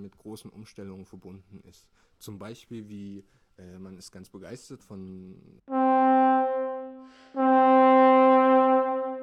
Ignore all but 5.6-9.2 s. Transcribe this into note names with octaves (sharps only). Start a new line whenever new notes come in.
C4
C4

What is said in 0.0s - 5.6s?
mit großen Umstellungen verbunden ist. Zum Beispiel wie äh, man ist ganz begeistert von,